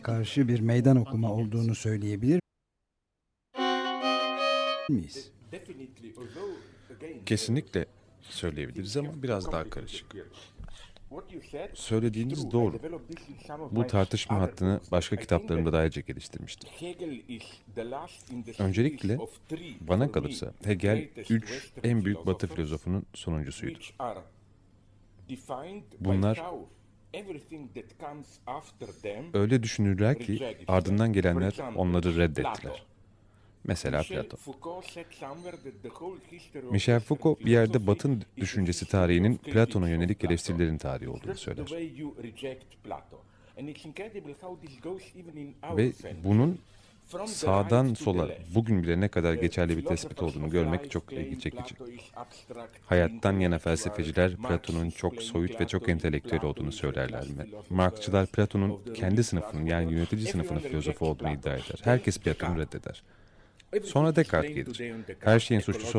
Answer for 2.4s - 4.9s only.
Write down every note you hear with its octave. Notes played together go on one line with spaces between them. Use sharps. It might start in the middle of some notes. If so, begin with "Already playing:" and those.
C4 F#4
C4 D#5
C#5 D#5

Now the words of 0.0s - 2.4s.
karşı bir meydan okuma olduğunu söyleyebilir